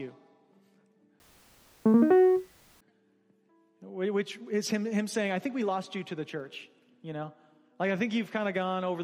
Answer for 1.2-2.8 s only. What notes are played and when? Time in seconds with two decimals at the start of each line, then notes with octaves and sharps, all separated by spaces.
1.86 A3
1.94 A#3
2.02 D#4
2.10 F#4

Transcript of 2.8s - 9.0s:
which is him, him saying, I think we lost you to the church, you know? Like, I think you've kind of gone over